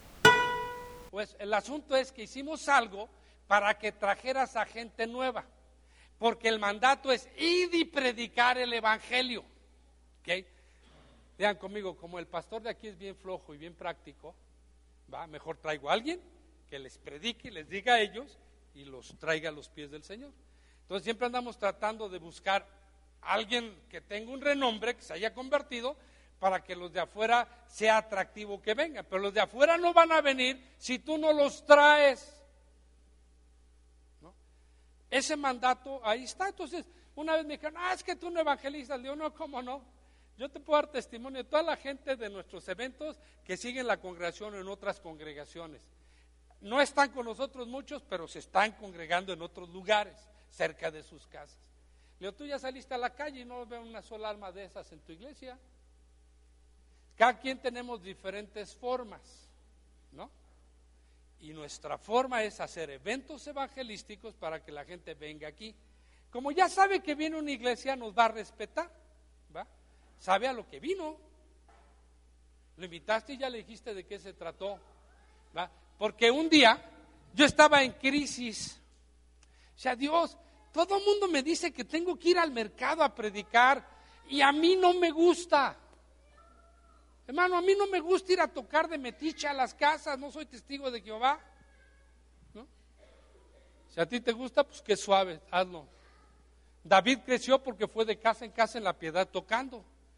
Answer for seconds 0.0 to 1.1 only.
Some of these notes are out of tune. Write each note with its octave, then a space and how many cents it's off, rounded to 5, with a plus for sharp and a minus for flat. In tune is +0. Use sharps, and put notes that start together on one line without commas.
B4 -15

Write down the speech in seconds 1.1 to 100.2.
el asunto es que hicimos algo para que trajeras a gente nueva. Porque el mandato es ir y predicar el evangelio. ¿Ok? Vean conmigo, como el pastor de aquí es bien flojo y bien práctico, va, mejor traigo a alguien que les predique, les diga a ellos y los traiga a los pies del Señor. Entonces siempre andamos tratando de buscar alguien que tenga un renombre, que se haya convertido, para que los de afuera sea atractivo que vengan. Pero los de afuera no van a venir si tú no los traes. ¿No? Ese mandato ahí está. Entonces, una vez me dijeron, ah, es que tú no evangelizas. Le digo, no, ¿cómo no? Yo te puedo dar testimonio de toda la gente de nuestros eventos que siguen la congregación en otras congregaciones. No están con nosotros muchos, pero se están congregando en otros lugares, cerca de sus casas. Le digo, tú ya saliste a la calle y no veo una sola alma de esas en tu iglesia. Cada quien tenemos diferentes formas, ¿no? Y nuestra forma es hacer eventos evangelísticos para que la gente venga aquí. Como ya sabe que viene una iglesia, nos va a respetar, ¿va? Sabe a lo que vino. Lo invitaste y ya le dijiste de qué se trató, ¿va? Porque un día yo estaba en crisis. O sea, Dios, todo el mundo me dice que tengo que ir al mercado a predicar y a mí no me gusta. Hermano, a mí no me gusta ir a tocar de metiche a las casas, no soy testigo de Jehová. ¿no? Si a ti te gusta, pues qué suave, hazlo. David creció porque fue de casa en casa en la piedad tocando.